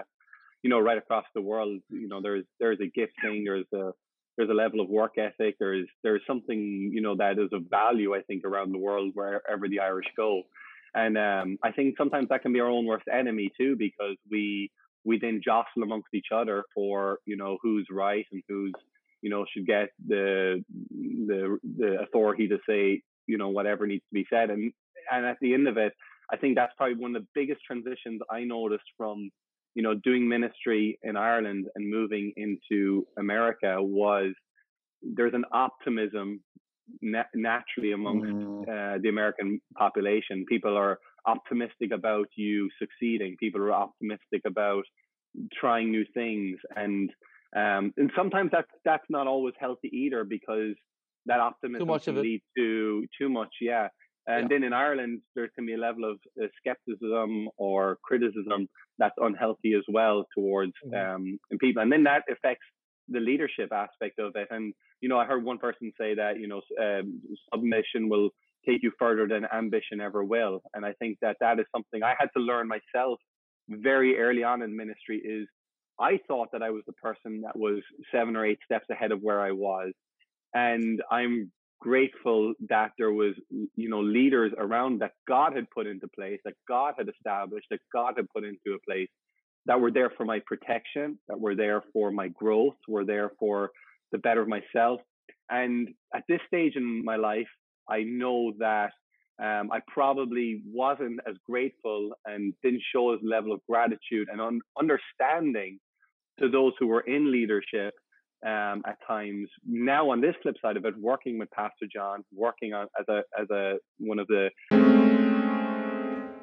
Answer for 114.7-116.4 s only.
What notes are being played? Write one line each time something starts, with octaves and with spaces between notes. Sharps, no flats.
G#3 A3 C4 C#4